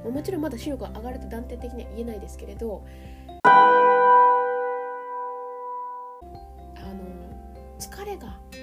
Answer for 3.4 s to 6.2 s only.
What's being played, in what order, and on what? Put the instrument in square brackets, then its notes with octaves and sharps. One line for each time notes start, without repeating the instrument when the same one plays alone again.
[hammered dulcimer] B4 G5